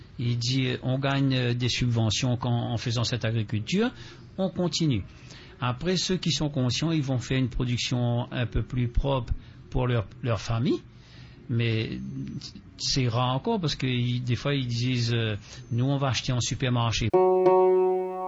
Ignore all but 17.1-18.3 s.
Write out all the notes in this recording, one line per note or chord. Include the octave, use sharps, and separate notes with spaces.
F#3
F#3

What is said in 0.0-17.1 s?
Il dit euh, on gagne euh, des subventions quand- en faisant cette agriculture, on continue. Après, ceux qui sont conscients, ils vont faire une production un peu plus propre pour leur, leur famille, mais c'est rare encore parce que ils- des fois ils disent euh, nous on va acheter en supermarché.